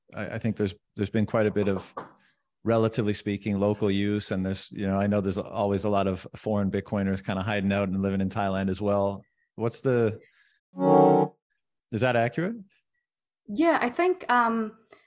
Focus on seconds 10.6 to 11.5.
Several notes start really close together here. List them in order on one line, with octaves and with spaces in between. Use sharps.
F#3 C#4 D#3 D3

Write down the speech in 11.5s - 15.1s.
is that accurate yeah, I think um,